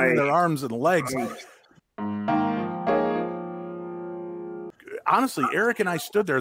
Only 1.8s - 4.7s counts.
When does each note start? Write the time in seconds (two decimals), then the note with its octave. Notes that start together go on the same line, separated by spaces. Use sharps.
1.98 G#2
2.28 D#3 A#3
2.57 F3
2.87 A#3 D#4 G#4 C#5
3.15 F3